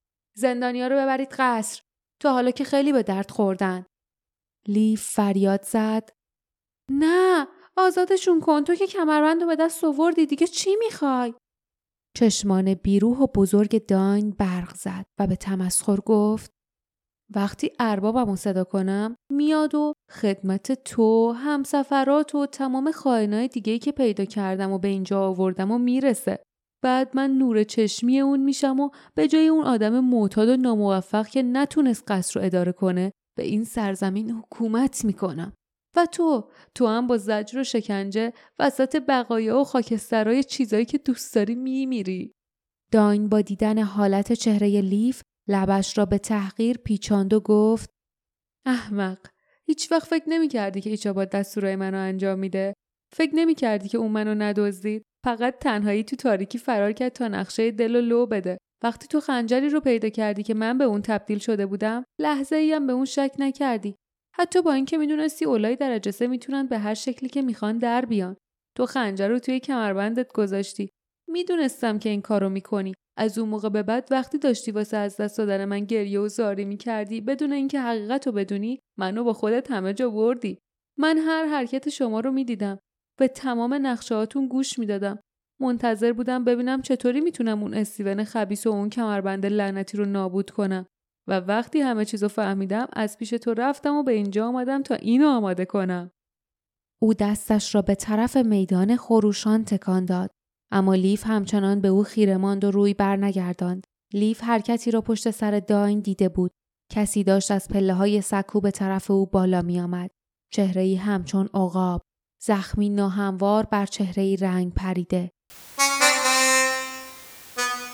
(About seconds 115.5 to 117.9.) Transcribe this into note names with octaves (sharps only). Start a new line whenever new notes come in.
C#4
C4 D4
C4
B3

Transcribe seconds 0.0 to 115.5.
زندانیا رو ببرید قصر. تو حالا که خیلی به درد خوردن. لیف فریاد زد. نه آزادشون کن. تو که کمربند رو به دست آوردی دیگه چی می‌خوای؟ چشمان بیروح و بزرگ داین برق زد و به تمسخر گفت وقتی اربابم صدا کنم میاد و خدمت تو همسفرات و تمام خائنای دیگه که پیدا کردم و به اینجا آوردم و می‌رسه. بعد من نور چشمی اون میشم و به جای اون آدم معتاد و ناموفق که نتونست قصر رو اداره کنه به این سرزمین حکومت می‌کنم. و تو تو هم با زجر و شکنجه وسط بقایا و خاکسترهای چیزایی که دوست داری میمیری. داین با دیدن حالت چهره لیف لبش را به تحقیر پیچاند و گفت احمق هیچ وقت فکر نمی کردی که ایچاباد دستورای منو انجام میده. فکر نمی کردی که اون منو ندزدید فقط تنهایی تو تاریکی فرار کرد تا نقشه دل و لو بده. وقتی تو خنجری رو پیدا کردی که من به اون تبدیل شده بودم لحظه ای هم به اون شک نکردی. حتی با اینکه می‌دونستی اولای درجه سه می‌تونن به هر شکلی که می‌خوان در بیان. تو خنجر رو توی کمربندت گذاشتی. می‌دونستم که این کارو می‌کنی. از اون موقع به بعد وقتی داشتی واسه از دست دادن من گریه و زاری می‌کردی بدون اینکه حقیقت رو بدونی منو با خودت همه جا بردی. من هر حرکت شما رو می‌دیدم. به تمام نقشهاتون گوش می‌دادم. منتظر بودم ببینم چطوری می‌تونم اون استیون خبیس و اون کمربند لعنتی رو نابود کنم. و وقتی همه چیزو فهمیدم از پیش تو رفتم و به اینجا آمدم تا اینو آماده کنم. او دستش را به طرف میدان خروشان تکان داد. اما لیف همچنان به او خیره ماند و روی برنگرداند لیف حرکتی را پشت سر داین دیده بود. کسی داشت از پله های سکو به طرف او بالا می آمد. چهره ای همچون عقاب. زخمی ناهموار بر چهره رنگ پریده.